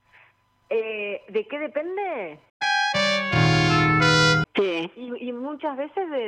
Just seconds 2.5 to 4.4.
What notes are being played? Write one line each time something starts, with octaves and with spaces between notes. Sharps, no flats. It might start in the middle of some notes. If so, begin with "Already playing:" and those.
G5 G#5 B6
G3 C#5 D5
D#1 G#1 F4
A4
B4 F5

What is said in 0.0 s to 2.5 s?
Eh, ¿De qué depende?